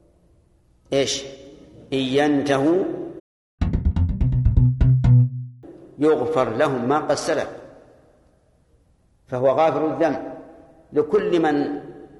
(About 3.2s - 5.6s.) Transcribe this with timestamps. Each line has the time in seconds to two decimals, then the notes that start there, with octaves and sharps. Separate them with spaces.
3.61 E2
3.73 F2
3.85 E2
3.96 F2
4.09 G2
4.21 C3
4.32 B2
4.45 A2
4.57 B2
4.81 C3
5.04 B2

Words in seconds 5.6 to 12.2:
يغفر لهم ما قد سلف فهو غافر الذنب لكل من